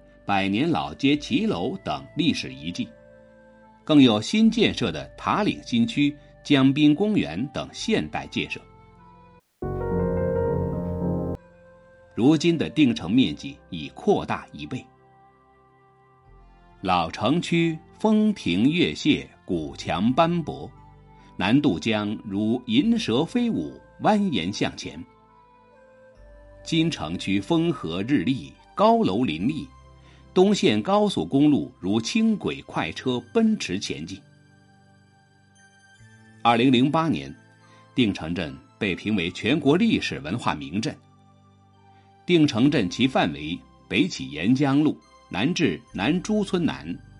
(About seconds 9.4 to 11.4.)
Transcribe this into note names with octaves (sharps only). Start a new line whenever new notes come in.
F#1 F#4
A#4
F2 C#3 F3
C5
F#1 C5
A#4
F2 C#3 F3
A#4
F2
C#3 F3 C4 D#4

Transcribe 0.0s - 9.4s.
百年老街骑楼等历史遗迹，更有新建设的塔岭新区、江滨公园等现代建设。